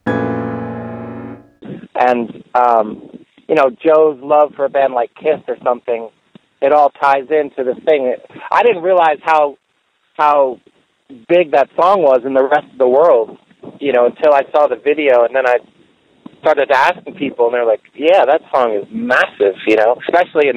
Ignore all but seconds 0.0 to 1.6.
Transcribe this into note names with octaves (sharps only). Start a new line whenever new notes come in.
A#1 F#2 A#2 A3 B4 G#6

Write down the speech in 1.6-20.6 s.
and um, you know, Joe's love for a band like Kiss or something. It all ties into this thing. I didn't realize how how big that song was in the rest of the world, you know, until I saw the video, and then I started asking people, and they're like, "Yeah, that song is massive," you know, especially in